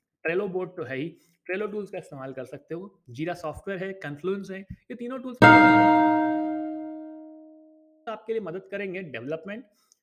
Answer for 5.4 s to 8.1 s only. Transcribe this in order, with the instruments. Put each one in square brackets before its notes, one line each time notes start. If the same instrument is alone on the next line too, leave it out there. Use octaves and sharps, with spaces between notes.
[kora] D#4 F5